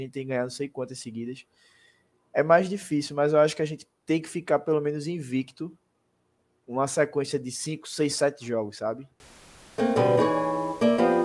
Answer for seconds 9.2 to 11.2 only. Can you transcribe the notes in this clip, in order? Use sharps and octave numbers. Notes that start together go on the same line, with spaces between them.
A3 A#3 C4
B2 D3 G3 C4 B4
E3 D#4 G#4 C#5
A#3 D5 E5
F3 B3 C4 G4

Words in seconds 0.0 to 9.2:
gente tem ganhado não sei quantas seguidas. É mais difícil, mas eu acho que a gente tem que ficar pelo menos invicto uma sequência de 5, 6, 7 jogos, sabe?